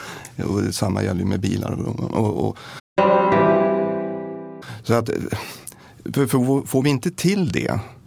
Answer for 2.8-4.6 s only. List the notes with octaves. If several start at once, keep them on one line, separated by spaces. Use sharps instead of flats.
G3 C4 D4
E3 G4